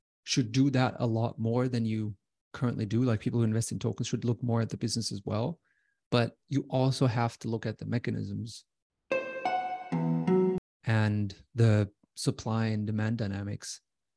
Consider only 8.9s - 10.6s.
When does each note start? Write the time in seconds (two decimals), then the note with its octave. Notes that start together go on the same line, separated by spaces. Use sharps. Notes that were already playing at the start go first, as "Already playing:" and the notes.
9.12 C5
9.45 F#5
9.92 E2
10.27 F#3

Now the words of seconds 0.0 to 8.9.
should do that a lot more than you currently do. Like people who invest in tokens should look more at the business as well. But you also have to look at the mechanisms